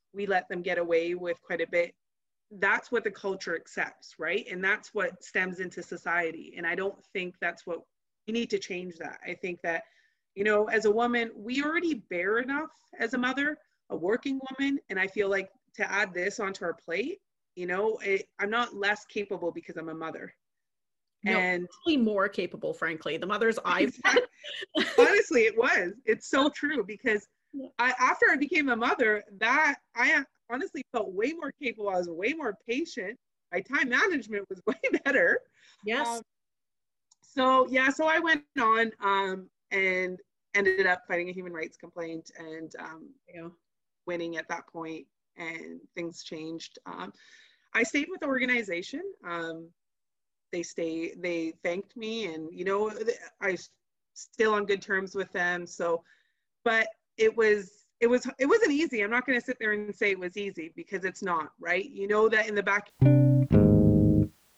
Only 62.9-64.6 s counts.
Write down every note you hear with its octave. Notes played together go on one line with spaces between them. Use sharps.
C3 D4
A1 D#2 G#2